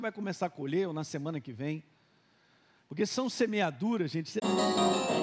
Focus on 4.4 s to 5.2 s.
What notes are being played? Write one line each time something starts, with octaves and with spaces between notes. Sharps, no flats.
C2 A2 F#3 C#4 G#4
G#2 F#4 C#5 D#5 B5
C2 C#3 F#3 F4 G5 D#6
C4 A5
F#2 A2 D3 D#3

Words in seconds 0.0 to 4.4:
vai começar a colher, ou na semana que vem. Porque são semeaduras, gente,